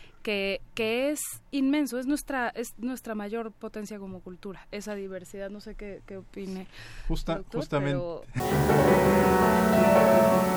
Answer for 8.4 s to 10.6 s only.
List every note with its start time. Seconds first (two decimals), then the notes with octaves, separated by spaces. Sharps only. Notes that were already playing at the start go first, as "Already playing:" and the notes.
Already playing: E1 F#4
8.51 D2 G4
8.69 D2 F#4 A4
8.79 C#5
8.87 F#3 G4 B4
9.06 F#3
9.23 F#3
9.41 A3
9.59 A3
9.73 F#3 E5
9.84 D5
9.95 A3 A4 C#5
10.13 F#3
10.32 F#3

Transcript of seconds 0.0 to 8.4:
que, que es inmenso es nuestra es nuestra mayor potencia como cultura esa diversidad no sé qué, qué opine Justa, justamente.